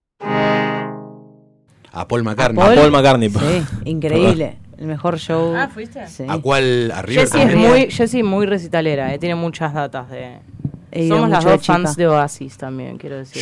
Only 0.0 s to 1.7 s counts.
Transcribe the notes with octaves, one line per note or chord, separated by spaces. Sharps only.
C3 D#3 G#3